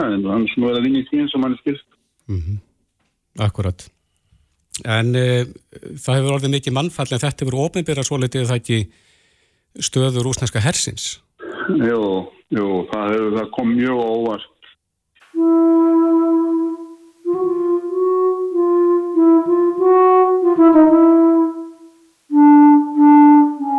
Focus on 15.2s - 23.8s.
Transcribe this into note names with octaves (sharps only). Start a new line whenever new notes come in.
E4
F4
F#4
F4
F#4
F4
E4
F4
F#4
F4
E4
D#4
E4
D4
D4
C#4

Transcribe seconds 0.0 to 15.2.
en hann er svona verið að vinja í tíðin sem hann er skilst. Mm -hmm. Akkurat. En e, það hefur orðið mikið mannfall en þetta hefur ofinbyrjað svo litið það ekki stöður úsneska hersins? Jú, jú, það, hefur, það kom mjög óvart.